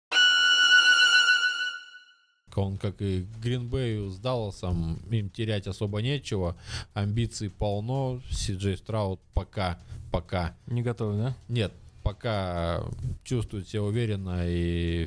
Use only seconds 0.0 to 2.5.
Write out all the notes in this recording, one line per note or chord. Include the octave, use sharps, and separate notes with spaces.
F6 F#6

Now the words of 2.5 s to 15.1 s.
он как и Гринбею с Далласом, им терять особо нечего. Амбиций полно. Си-Джей Страут пока, пока Не готовы, да? нет, пока чувствует себя уверенно и